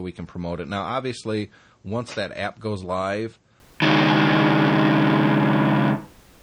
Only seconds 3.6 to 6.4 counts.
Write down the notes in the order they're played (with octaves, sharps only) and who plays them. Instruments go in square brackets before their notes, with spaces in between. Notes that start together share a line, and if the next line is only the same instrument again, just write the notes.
[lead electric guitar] C#2 D#3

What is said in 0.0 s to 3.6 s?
we can promote it. Now, obviously, once that app goes live,